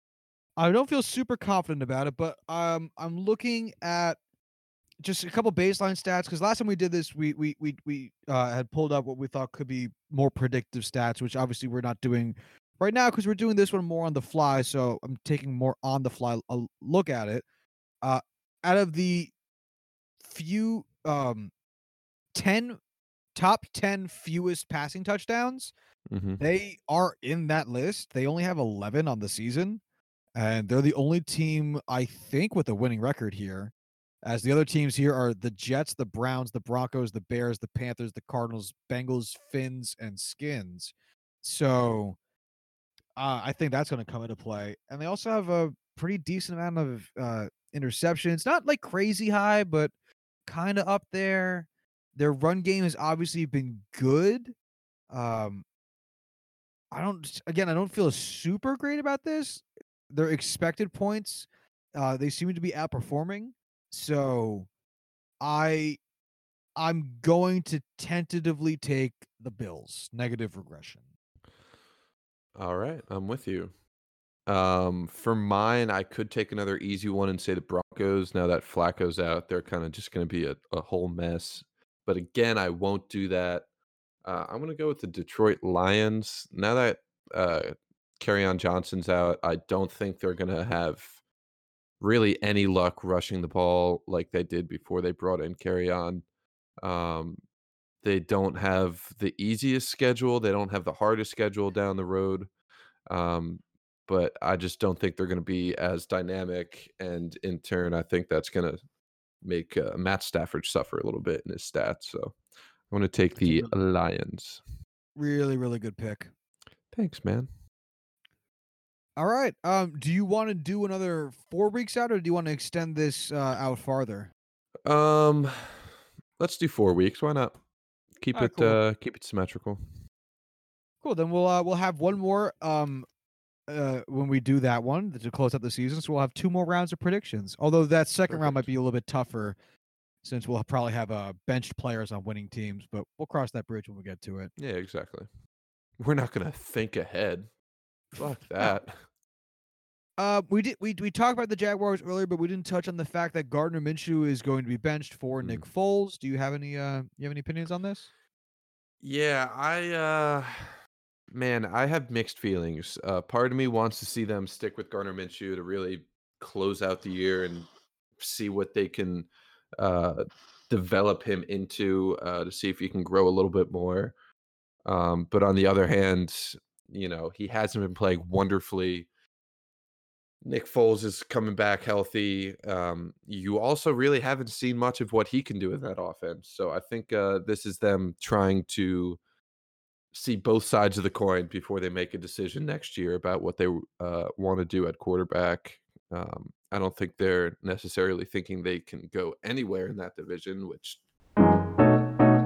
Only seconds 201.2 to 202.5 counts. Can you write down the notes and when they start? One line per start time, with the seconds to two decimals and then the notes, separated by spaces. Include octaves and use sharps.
201.37 F#2 E3 G#3
201.78 B2 A3 D#4 A4 C#5
202.19 B2 A3 D#4 A4 C#5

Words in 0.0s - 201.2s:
I don't feel super confident about it, but um, I'm looking at just a couple baseline stats because last time we did this, we we we we uh, had pulled up what we thought could be more predictive stats, which obviously we're not doing right now because we're doing this one more on the fly. So I'm taking more on the fly a look at it. Uh, out of the few um, ten top ten fewest passing touchdowns, hmm they are in that list. They only have 11 on the season. and they're the only team I think with a winning record here. As the other teams here are the Jets, the Browns, the Broncos, the Bears, the Panthers, the Cardinals, Bengals, Fins, and Skins. So uh, I think that's going to come into play. And they also have a pretty decent amount of uh, interceptions. Not like crazy high, but kind of up there. Their run game has obviously been good. Um, I don't. Again, I don't feel super great about this. Their expected points, uh, they seem to be outperforming. So, I, I'm going to tentatively take the Bills negative regression. All right, I'm with you. Um, for mine, I could take another easy one and say the Broncos. Now that Flacco's out, they're kind of just going to be a, a whole mess. But again, I won't do that. Uh, I'm going to go with the Detroit Lions. Now that uh, on Johnson's out, I don't think they're going to have really any luck rushing the ball like they did before they brought in Kerryon. Um, they don't have the easiest schedule. They don't have the hardest schedule down the road. Um, but I just don't think they're going to be as dynamic. And in turn, I think that's going to make uh, Matt Stafford suffer a little bit in his stats. So I want to take the Lions. Really, really good pick. Thanks, man. All right. Um, do you want to do another four weeks out, or do you want to extend this uh, out farther? Um, let's do four weeks. Why not? Keep it cool. uh, keep it symmetrical. Cool. Then we'll uh, we'll have one more um uh, when we do that one to close out the season. So we'll have two more rounds of predictions. Although that second Perfect. round might be a little bit tougher since we'll probably have uh, benched players on winning teams, but we'll cross that bridge when we get to it. Yeah, exactly. We're not going to think ahead. Fuck that. Uh, we did we we talked about the Jaguars earlier, but we didn't touch on the fact that Gardner Minshew is going to be benched for mm. Nick Foles. Do you have any uh you have any opinions on this? Yeah, I uh Man, I have mixed feelings. Uh, part of me wants to see them stick with Gardner Minshew to really close out the year and see what they can uh, develop him into uh, to see if he can grow a little bit more. Um, but on the other hand, you know, he hasn't been playing wonderfully. Nick Foles is coming back healthy. Um, you also really haven't seen much of what he can do in that offense. So I think uh, this is them trying to see both sides of the coin before they make a decision next year about what they uh, want to do at quarterback. Um, I don't think they're necessarily thinking they can go anywhere in that division, which